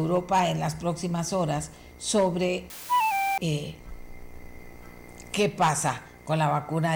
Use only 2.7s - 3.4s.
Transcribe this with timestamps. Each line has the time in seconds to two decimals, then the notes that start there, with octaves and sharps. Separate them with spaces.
2.90 B5
3.00 A5
3.11 G5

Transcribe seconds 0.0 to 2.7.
Europa en las próximas horas sobre